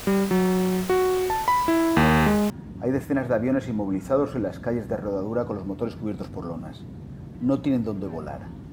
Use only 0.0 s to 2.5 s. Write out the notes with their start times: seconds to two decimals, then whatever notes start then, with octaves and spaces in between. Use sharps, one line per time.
0.07 G3
0.31 F#3
0.90 F#4
1.30 A5
1.48 B5
1.68 E4
1.97 D#2
2.26 G#3